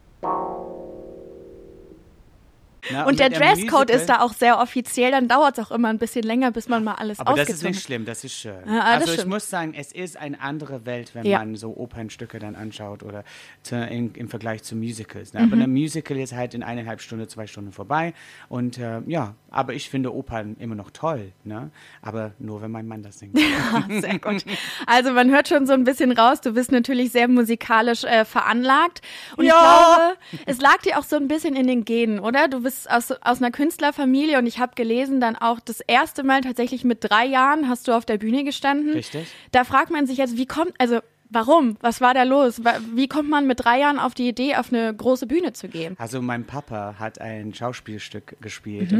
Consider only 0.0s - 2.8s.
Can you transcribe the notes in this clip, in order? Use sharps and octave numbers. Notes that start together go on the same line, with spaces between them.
D#2 F3 F#3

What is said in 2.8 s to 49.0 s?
Na, und, und der Dresscode ist da auch sehr offiziell, dann dauert es auch immer ein bisschen länger, bis man mal alles Aber das ist nicht schlimm, das ist schön. Ja, also ich muss sagen, es ist eine andere Welt, wenn ja. man so Opernstücke dann anschaut oder zu, in, im Vergleich zu Musicals. Ne? Mhm. Aber ein Musical ist halt in eineinhalb Stunden, zwei Stunden vorbei. Und äh, ja, aber ich finde Opern immer noch toll. Ne? Aber nur, wenn mein Mann das singt. Ja, sehr gut. Also man hört schon so ein bisschen raus, du bist natürlich sehr musikalisch äh, veranlagt. Und ja. ich glaube, es lag dir auch so ein bisschen in den Genen, oder? Du bist aus, aus einer Künstlerfamilie und ich habe gelesen, dann auch das erste Mal tatsächlich mit drei Jahren hast du auf der Bühne gestanden. Richtig. Da fragt man sich jetzt, wie kommt, also Warum? Was war da los? Wie kommt man mit drei Jahren auf die Idee, auf eine große Bühne zu gehen? Also mein Papa hat ein Schauspielstück gespielt mhm.